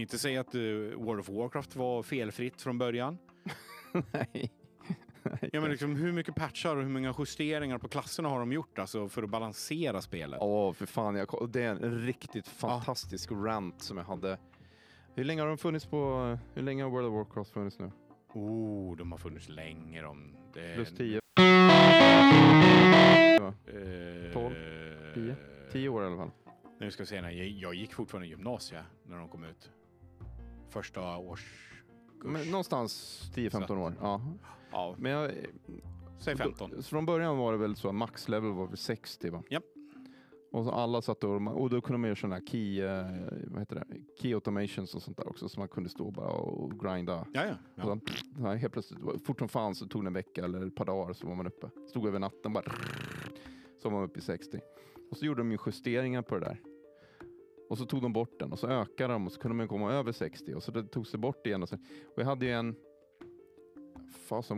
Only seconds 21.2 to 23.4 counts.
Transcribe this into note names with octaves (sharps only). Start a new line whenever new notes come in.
F#3
E4
C#4
D#3
F#3
E4